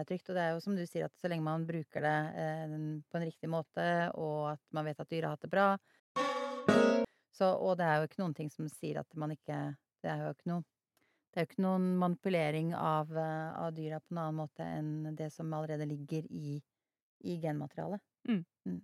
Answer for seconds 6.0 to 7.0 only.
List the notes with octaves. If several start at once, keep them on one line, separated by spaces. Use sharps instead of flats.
B3 C#4 C#6
G#3 A#3 C4 C#4 A#4 C#5 E5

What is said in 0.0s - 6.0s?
er trygt. Og det er jo som du sier, at så lenge man bruker det eh, på en riktig måte, og at man vet at dyra har hatt det bra,